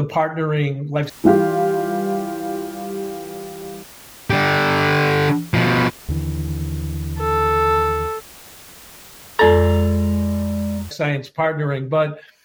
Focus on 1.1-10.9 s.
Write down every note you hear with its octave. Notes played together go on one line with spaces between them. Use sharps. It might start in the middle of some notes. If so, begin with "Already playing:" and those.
E3 G3 F4 G4
D3 G4
B2 F3
D#2 D3 E3
A4
F2 G#3 A4 D5 A#5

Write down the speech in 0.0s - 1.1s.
partnering life